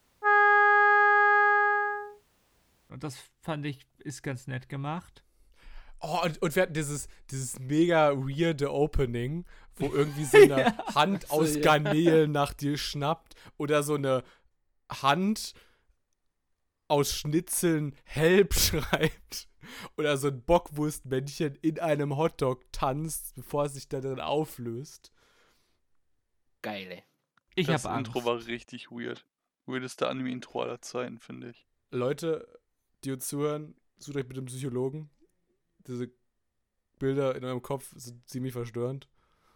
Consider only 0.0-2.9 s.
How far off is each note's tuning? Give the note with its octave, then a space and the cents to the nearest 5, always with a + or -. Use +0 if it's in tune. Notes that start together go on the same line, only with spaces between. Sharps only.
G#4 -10